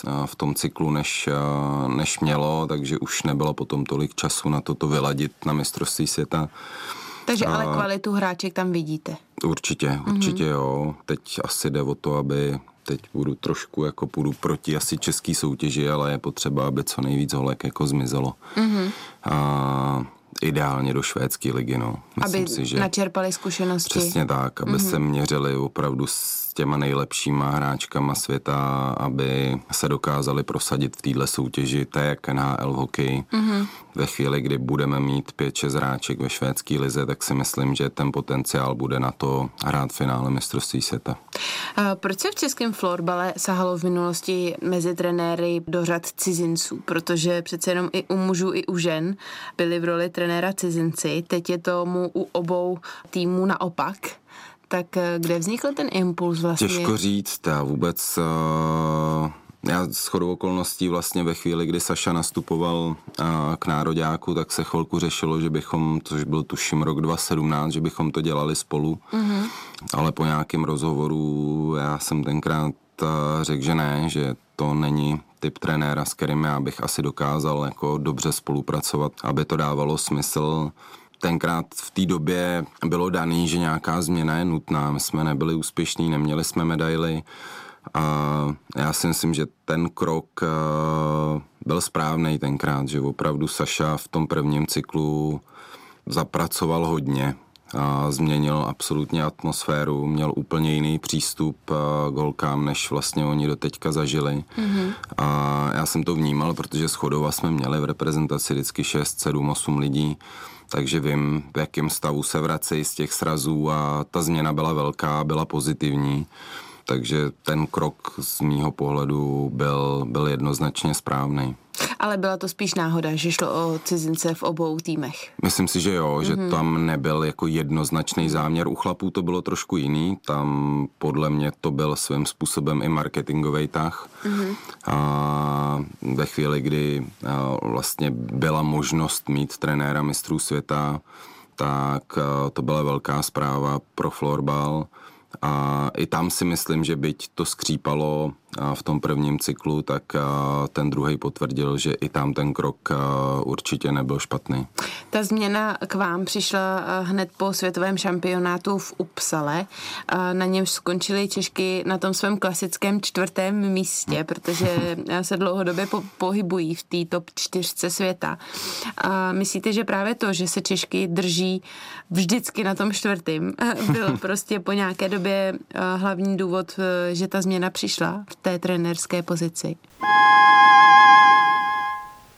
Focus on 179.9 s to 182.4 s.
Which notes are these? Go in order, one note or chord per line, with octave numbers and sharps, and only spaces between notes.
G#5 C6